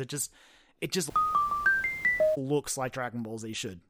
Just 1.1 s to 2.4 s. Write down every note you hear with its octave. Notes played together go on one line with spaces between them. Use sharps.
D#6
D6
D6
G6
C7
B6
D#5